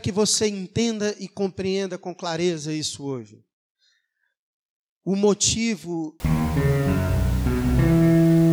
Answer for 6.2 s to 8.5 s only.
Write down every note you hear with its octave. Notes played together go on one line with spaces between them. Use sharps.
D#2
C#3
F#2
B1
B2
C2
E3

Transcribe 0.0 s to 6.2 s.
que você entenda e compreenda com clareza isso hoje. O motivo